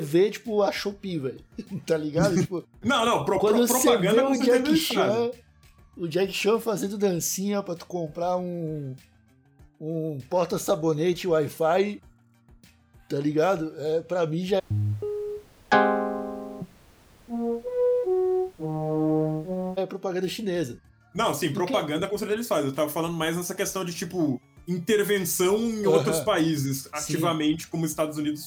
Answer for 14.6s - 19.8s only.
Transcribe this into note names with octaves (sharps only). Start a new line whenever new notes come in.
G#2
G#4
G#3 C4 G4 F#5 G#5
A#3
B4
F#4
D#3
F#3